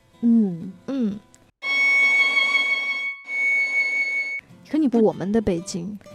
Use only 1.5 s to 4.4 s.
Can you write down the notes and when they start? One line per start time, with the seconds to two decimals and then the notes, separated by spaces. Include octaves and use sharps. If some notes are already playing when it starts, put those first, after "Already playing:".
1.65 C#6
3.30 C#7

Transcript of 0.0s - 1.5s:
嗯嗯。